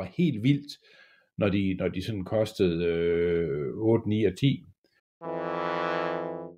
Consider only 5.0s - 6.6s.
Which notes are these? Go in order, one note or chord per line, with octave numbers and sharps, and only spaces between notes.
F2 E3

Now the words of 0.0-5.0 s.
helt vildt, når de, når de sådan kostede øh, 8, 9 og 10